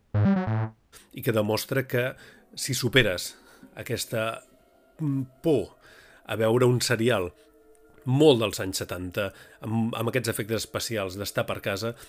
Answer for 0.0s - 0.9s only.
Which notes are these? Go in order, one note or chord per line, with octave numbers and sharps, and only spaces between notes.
G#2
G3
F#3
A2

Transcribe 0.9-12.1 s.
i que demostra que si superes aquesta por a veure un serial molt dels anys 70, amb, amb aquests efectes especials d'estar per casa,